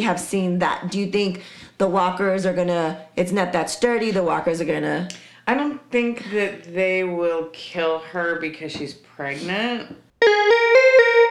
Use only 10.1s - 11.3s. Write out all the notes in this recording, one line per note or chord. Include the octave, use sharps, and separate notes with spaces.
A#4
G#4
A#4
C5
A#4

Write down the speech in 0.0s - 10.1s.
have seen that? Do you think the walkers are going to it's not that sturdy, the walkers are going to I don't think that they will kill her because she's pregnant.